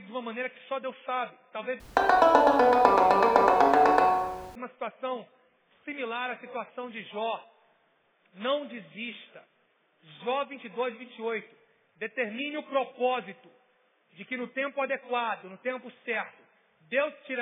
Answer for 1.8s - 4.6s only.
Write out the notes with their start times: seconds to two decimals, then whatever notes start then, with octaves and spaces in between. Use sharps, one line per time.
1.97 G4
2.09 F#4
2.22 E4
2.35 D4
2.47 C#4
2.59 B3
2.73 B3
2.85 G3
2.98 F#3
3.11 G3
3.23 A#3
3.36 G3
3.48 F#3
3.60 C#3
3.73 D3
3.86 F#3
3.98 F#3